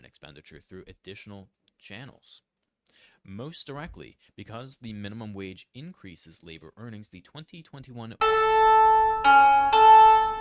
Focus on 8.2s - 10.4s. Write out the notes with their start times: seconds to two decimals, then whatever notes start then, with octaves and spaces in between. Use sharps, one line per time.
8.21 A4
9.24 C#4
9.73 A4